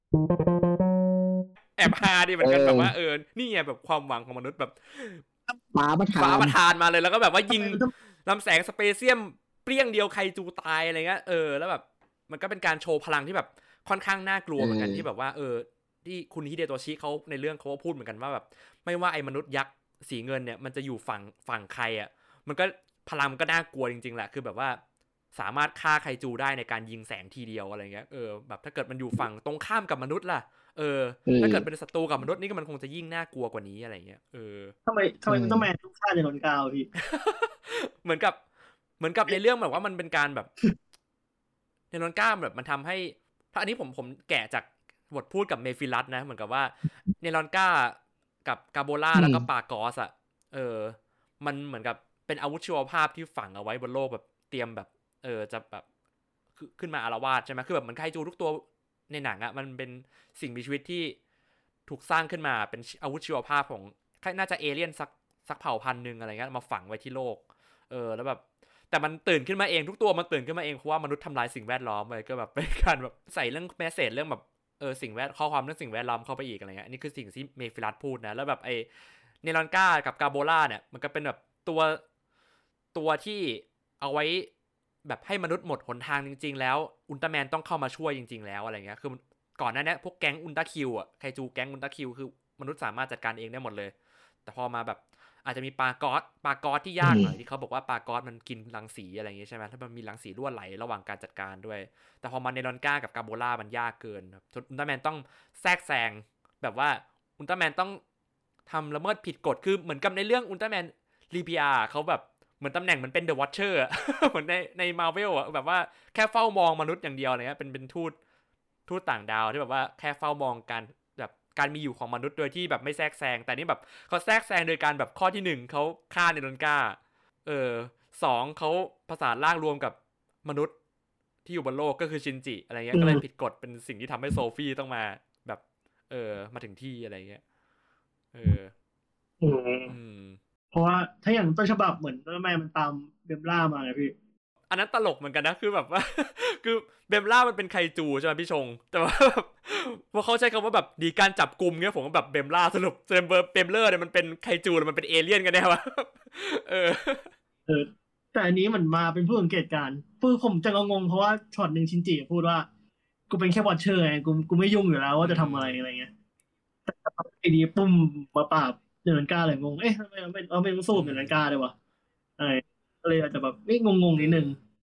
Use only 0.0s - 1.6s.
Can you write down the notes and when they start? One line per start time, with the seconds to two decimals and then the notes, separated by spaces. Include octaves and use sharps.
0.13 D#3
0.30 F3
0.39 D#3
0.47 F3
0.63 F3
0.80 F#3